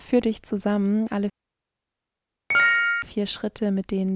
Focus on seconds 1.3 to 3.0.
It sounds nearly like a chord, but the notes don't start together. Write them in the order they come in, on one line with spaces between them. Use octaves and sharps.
C#7 F6 A#6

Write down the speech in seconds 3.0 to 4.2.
vier Schritte, mit denen